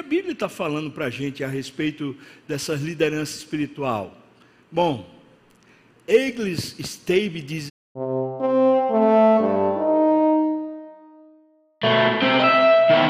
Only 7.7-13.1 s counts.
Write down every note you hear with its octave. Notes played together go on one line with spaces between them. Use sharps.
C3
C4
A3
G2
D#4
B2 A3
C3 C4
D#5 E5
D#3 B3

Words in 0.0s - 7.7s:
a Bíblia está falando para a gente a respeito dessa liderança espiritual? Bom, Eglis Stave diz